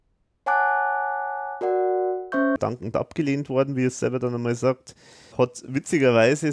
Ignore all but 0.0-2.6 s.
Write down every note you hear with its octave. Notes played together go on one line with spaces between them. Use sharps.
C#5 F#5 G#5 A5 D6 F#6
F#4 A#4 D5 F#5
C#4 C5 E5 C#6 G6